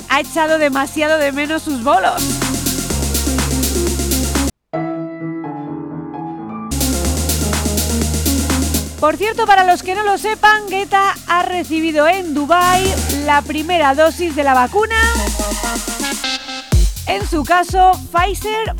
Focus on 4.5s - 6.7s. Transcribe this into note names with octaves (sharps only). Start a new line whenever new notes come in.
E3 E5
E3
E3
D3 G#5
E2
E2
E3 G#5
A2
D6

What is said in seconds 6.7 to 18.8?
Por cierto, para los que no lo sepan, Guetta ha recibido en Dubai la primera dosis de la vacuna en su caso Pfizer